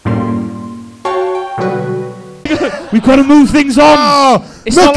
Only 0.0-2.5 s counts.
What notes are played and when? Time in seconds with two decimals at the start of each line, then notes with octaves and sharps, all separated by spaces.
0.05 F#2 A2 G3 A#3 C6
1.05 F#4 C#5 F5 G5 A5 C#6
1.35 G5
1.58 B2 D3 F#3 G3 F#4 B4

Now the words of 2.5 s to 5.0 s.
We got, we've got to move things on. Oh, look at